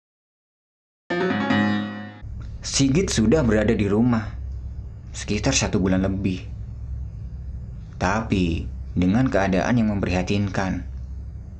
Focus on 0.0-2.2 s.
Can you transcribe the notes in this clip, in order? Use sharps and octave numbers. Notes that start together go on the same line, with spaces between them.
F3
F#3
G#2
C#4
G#2